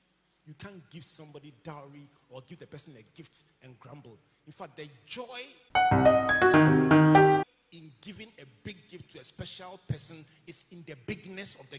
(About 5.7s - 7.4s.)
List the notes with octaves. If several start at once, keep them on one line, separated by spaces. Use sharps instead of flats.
F#5
C2
D#5
G#6
F#4
D#3
C3
D#3
G4